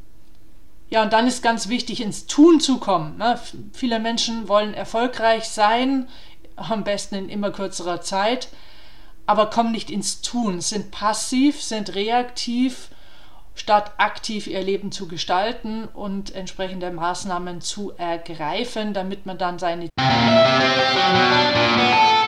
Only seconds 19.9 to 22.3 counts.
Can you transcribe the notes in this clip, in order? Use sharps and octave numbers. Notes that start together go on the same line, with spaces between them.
C3
A#2
E5
C3
C4
G4
F#3
B2
D4
A#2
B3
A4